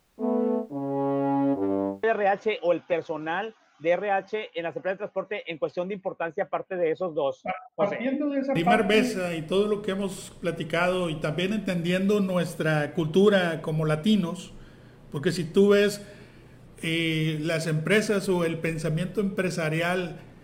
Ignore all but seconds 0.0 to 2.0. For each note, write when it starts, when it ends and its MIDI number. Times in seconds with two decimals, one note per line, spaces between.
0.20 0.59 57
0.20 0.59 59
0.72 1.54 49
0.72 1.54 61
1.55 1.89 43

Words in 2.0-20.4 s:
de RH o el personal de RH en las empresas de transporte en cuestión de importancia aparte de esos dos. Partiendo de esa Primar Besa y todo lo que hemos platicado y también entendiendo nuestra cultura como latinos, porque si tú ves eh, las empresas o el pensamiento empresarial